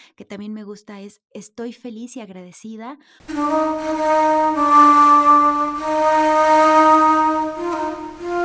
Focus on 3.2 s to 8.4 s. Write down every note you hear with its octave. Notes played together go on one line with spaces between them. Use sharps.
D#4
D4
D#4
D#4
D#4
D4
D#4
F4
D#4
F4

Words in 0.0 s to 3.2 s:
que también me gusta es estoy feliz y agradecida